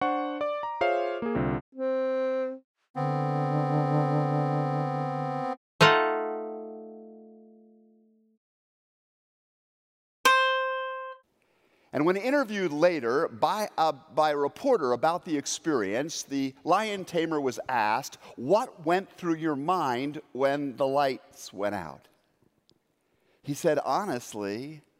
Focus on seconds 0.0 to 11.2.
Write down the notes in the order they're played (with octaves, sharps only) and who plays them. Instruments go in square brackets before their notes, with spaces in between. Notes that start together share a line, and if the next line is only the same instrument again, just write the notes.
[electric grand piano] D4 C5 F#5 C#6
D5 D6
A#5
F4 G#4 C5 C#5 E5 F5
A#3 G#4
C2 D3 C4 F4
[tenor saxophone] C4
[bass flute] D3 [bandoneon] B3 C4
[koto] A3 D#4 F4 F#5
[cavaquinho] C5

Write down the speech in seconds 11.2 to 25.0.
And when interviewed later by a, by a reporter about the experience, the lion tamer was asked, What went through your mind when the lights went out? He said, Honestly,